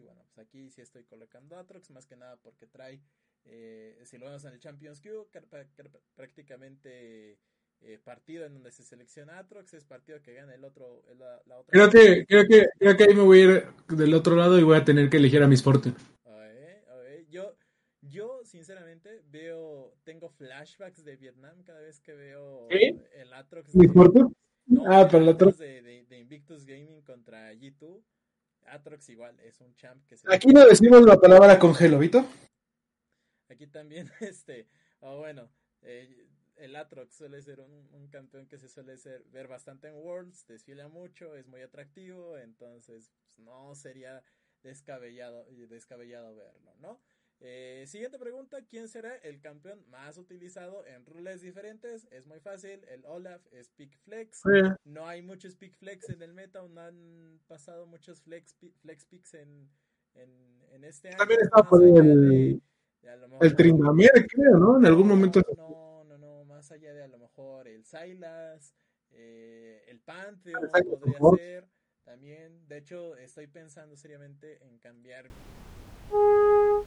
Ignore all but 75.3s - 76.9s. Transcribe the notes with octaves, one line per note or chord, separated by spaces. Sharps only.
G#4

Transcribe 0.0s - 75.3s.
bueno, pues aquí sí estoy colocando Atrox, más que nada porque trae, eh, si lo vemos en el Champions Q, prácticamente eh, partido en donde se selecciona Atrox, es partido que gana el otro, la, otra. Creo que, creo que, creo que ahí me voy a ir del otro lado y voy a tener que elegir a Miss Fortune. Yo, yo sinceramente veo, tengo flashbacks de Vietnam cada vez que veo el Atrox. ¿Miss Fortune? ah, pero el otro. De, de, Invictus Gaming contra G2. Atrox igual, es un champ que se... Aquí no decimos la palabra congelo, ¿vito? Aquí también, este, oh, bueno, eh, el Atrox suele ser un, campeón que se suele ser, ver bastante en Worlds, desfila mucho, es muy atractivo, entonces pues, no sería descabellado, descabellado verlo, ¿no? Eh, siguiente pregunta, ¿quién será el campeón más utilizado en rules diferentes? Es muy fácil, el Olaf es Pick Flex. No hay muchos Pick Flex en el meta, no han pasado muchos Flex, flex Picks en, en, este año. También está por el, el creo, ¿no? En algún momento. No, más allá de a lo mejor el Silas, eh, el Pantheon podría ser también. De hecho, estoy pensando seriamente en cambiar